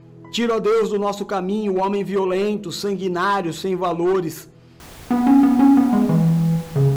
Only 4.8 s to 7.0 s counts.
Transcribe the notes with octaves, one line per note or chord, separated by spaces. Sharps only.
B3
C#4
B3
C#4
B3
G#3
E3
C#3